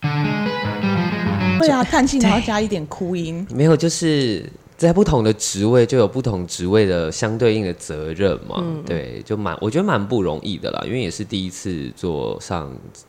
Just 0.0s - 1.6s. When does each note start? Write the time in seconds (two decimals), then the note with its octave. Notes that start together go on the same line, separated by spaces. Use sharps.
0.04 D3
0.24 G#3
0.46 B4
0.65 G#2
0.83 G3
0.97 F3
1.12 G#3
1.26 G2
1.40 F#3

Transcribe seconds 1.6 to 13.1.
对啊， 叹气，然后加一点哭音。没有，就是在不同的职位就有不同职位的相对应的责任嘛。嗯、对，就蛮我觉得蛮不容易的啦，因为也是第一次做上